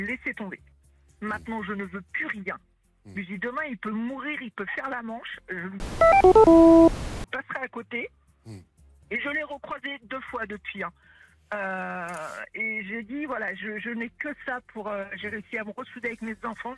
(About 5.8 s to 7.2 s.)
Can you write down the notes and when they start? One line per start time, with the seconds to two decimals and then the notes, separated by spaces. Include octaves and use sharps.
6.01 E5
6.13 G5
6.24 F#4
6.35 A4
6.47 E4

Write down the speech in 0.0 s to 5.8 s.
laissez tomber. Maintenant, je ne veux plus rien. Mm. Je lui ai dit, demain, il peut mourir, il peut faire la manche, je lui